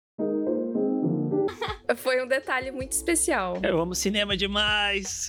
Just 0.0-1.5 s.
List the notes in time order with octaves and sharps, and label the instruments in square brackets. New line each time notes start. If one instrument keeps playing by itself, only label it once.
[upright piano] G#3 D#4 A#4 D#5
A#3 F4 C5
G#3 C4 D#4 G#4 D#5
D3 F3 A#3
D4 G4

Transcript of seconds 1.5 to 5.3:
foi um detalhe muito especial. Eu amo cinema demais.